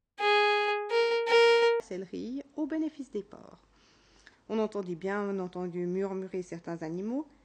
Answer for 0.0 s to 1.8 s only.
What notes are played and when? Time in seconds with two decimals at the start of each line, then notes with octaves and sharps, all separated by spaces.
0.20 G#4
0.91 A#4
1.27 A#4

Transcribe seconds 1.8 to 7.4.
sellerie au bénéfice des porcs. On entendit bien entendu murmurer certains animaux,